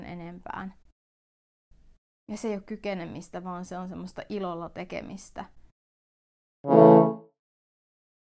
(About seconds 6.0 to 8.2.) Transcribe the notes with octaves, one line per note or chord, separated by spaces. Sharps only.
C#3 E3 A3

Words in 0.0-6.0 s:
enempään. Ja se ei ole kykenemistä, vaan se on semmoista ilolla tekemistä.